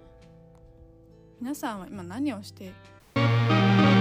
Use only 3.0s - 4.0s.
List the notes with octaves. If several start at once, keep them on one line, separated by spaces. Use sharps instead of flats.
A#2 C#4
G3 D#4
D#4
A#2 C#4